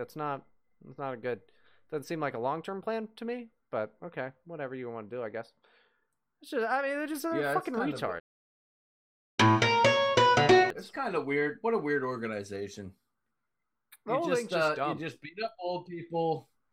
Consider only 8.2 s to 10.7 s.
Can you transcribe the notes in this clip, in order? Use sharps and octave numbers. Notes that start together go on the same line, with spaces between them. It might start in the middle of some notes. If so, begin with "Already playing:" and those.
A2
A#4
C#5
B4
D3
F#4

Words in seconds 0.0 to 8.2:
That's not that's not a good. Doesn't seem like a long term plan to me. But okay, whatever you want to do, I guess. It's just, I mean, they're just uh, yeah, fucking it's retards.